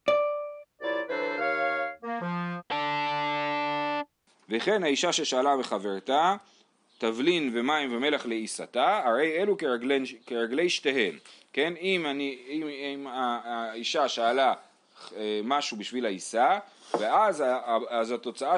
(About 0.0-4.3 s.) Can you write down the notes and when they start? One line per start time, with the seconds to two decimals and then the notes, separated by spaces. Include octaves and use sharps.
0.08 D5
0.81 C2 F#3 E4 F4 D5
1.08 E3 F#3 D4 A4 B4 C5
1.38 D#2 C#5 F5
2.02 A#3
2.20 F3
2.72 D4 A4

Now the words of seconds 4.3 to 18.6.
וכן האישה ששאלה מחברתה, תבלין ומים ומלח לעיסתה, הרי אלו כרגלי, כרגלי שתיהן, כן? אם, אני, אם, אם האישה שאלה אה, משהו בשביל העיסה, ואז אז התוצאה